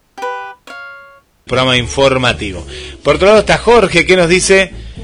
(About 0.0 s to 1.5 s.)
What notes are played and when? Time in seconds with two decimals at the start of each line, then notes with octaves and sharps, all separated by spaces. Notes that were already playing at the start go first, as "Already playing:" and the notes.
0.18 G4 B4
0.67 C#5 F5